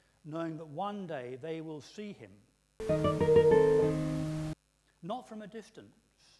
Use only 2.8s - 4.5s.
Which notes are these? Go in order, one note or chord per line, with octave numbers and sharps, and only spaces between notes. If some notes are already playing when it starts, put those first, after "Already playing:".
Already playing: A3
D#3 D#5
D5
D#3 A#4
A#4
C4 A4
D#3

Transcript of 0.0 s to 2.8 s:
knowing that one day they will see him,